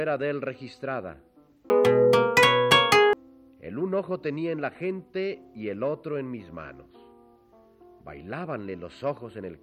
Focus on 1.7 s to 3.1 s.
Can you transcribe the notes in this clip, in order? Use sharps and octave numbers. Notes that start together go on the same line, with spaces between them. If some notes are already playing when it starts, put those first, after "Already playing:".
Already playing: G#3 B3
B2
A#3
B4
B2 C#5
A#3 C#5
G#4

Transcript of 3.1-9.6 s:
El un ojo tenía en la gente y el otro en mis manos. Bailábanle los ojos en el